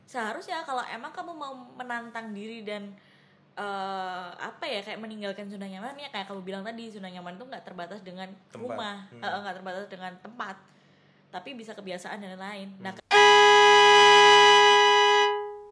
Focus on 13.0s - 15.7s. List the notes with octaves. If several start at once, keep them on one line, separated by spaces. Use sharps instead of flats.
G#4 B5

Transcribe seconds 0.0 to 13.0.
seharusnya kalau emang kamu mau menantang diri dan eh, apa ya kayak meninggalkan zona nyaman ya kayak kamu bilang tadi zona nyaman itu nggak terbatas dengan Tempat. rumah Hmm. nggak terbatas dengan tempat tapi bisa kebiasaan dan lain-lain nah Hmm.